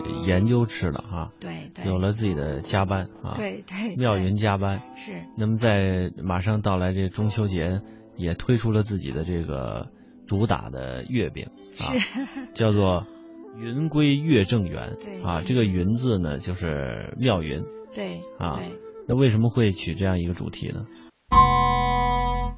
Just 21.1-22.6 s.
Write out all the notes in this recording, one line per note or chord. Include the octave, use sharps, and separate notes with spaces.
F1 G#3 B3 C6